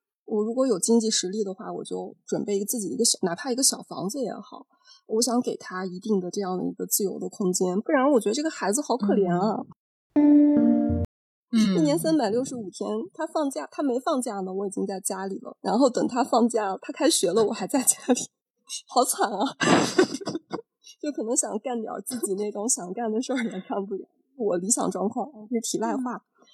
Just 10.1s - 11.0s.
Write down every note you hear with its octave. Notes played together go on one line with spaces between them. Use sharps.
D4
A#3
F2